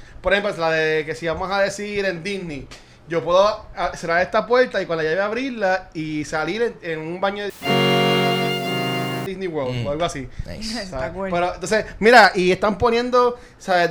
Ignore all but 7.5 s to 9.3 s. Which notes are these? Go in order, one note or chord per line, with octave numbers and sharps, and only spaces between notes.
C#3 F#3 A#3 F5
C3 D#3 F#3 F5